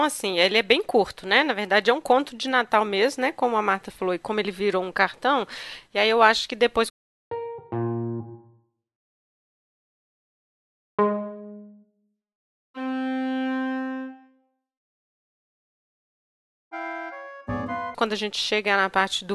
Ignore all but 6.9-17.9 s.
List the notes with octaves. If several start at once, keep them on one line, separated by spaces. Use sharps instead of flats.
A#4
A#2
G#3
C4
E4 F5 G5
C#5
A#1 F2 G#2 B3 G#4 C#5 D5
B4 F5 C6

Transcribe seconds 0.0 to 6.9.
assim, ele é bem curto, né? Na verdade, é um conto de Natal mesmo, né? Como a Marta falou, e como ele virou um cartão. E aí eu acho que depois,